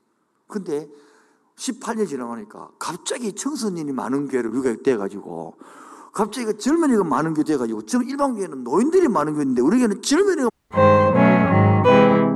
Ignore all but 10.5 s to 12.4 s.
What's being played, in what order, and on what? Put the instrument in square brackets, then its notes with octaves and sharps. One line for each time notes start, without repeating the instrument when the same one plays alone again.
[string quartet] G2 D#3 G#3 C5
B2 F#3 A3 C#4
G#2 D#3 F#3
C3 E3 G#3 C4 E4 B4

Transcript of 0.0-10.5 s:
근데 18년 지나가니까 갑자기 청소년이 많은 교회를 우리가 돼가지고 갑자기 그 젊은이가 많은 교회 돼가지고 지금 일반 교회는 노인들이 많은 교회인데 우리 교회는 젊은이가